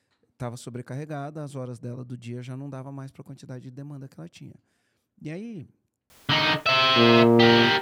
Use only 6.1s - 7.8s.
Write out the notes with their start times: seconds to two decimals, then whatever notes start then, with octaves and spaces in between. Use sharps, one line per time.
6.29 D3 D#4
6.66 C5 E5
6.97 A#2
7.40 G4 A#4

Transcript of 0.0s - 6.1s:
estava sobrecarregada, as horas dela do dia já não dava mais para a quantidade de demanda que ela tinha. E aí,